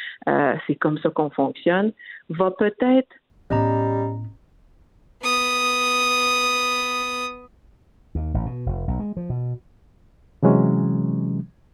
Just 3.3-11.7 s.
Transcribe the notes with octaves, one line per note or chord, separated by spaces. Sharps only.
A2 G3 B3 C#4 D#5 A#5
B3 D#6
D#2
A1
B2
F1
B1
G#3
F3
B2
C3 E3 F#3 G#3 C#4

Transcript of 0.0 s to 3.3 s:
euh, c'est comme ça qu'on fonctionne, va peut-être